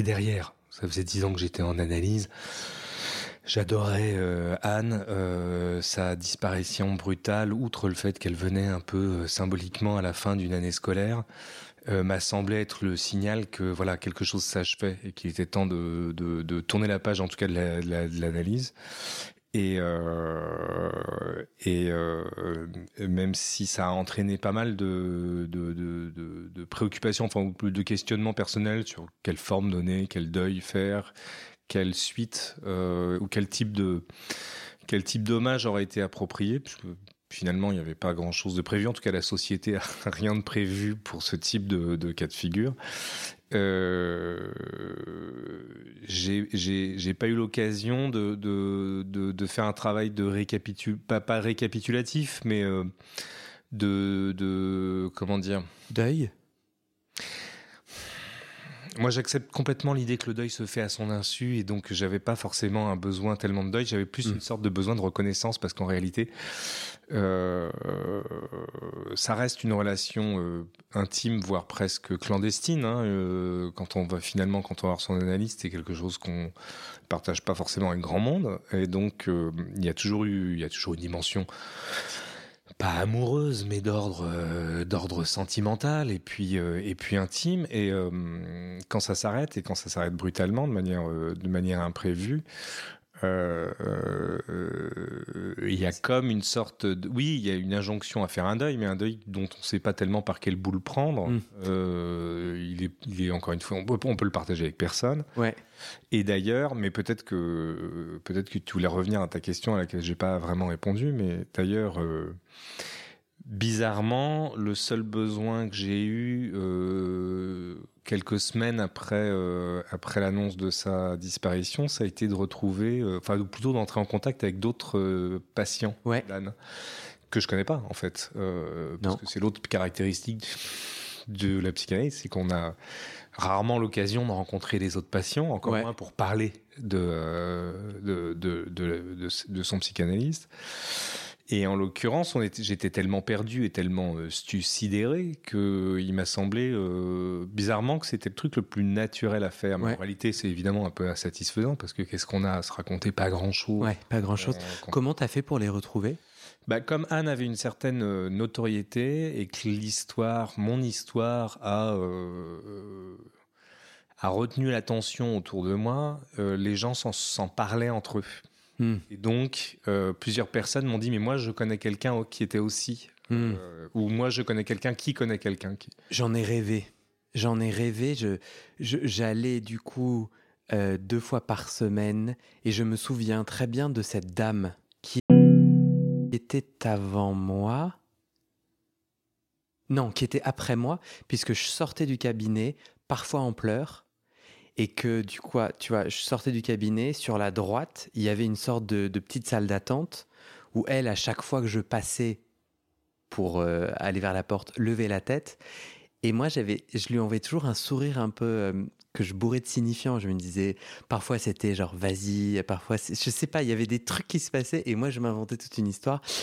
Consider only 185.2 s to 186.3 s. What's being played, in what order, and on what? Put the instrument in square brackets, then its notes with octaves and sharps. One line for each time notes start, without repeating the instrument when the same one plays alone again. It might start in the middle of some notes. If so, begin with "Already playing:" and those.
[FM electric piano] C#3 F3 B3